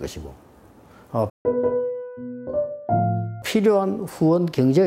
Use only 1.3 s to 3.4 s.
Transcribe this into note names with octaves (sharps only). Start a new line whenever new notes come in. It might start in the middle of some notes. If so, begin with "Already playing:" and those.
B2 B4
B4
B2
C5
D5
A2 F3 F5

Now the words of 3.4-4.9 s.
필요한 후원 경제가